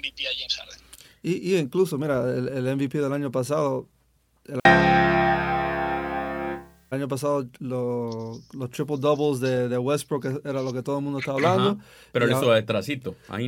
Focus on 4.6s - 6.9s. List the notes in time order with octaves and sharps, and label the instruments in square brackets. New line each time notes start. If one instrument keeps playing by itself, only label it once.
[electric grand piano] C#2 F3 E5 G5 G6 A#6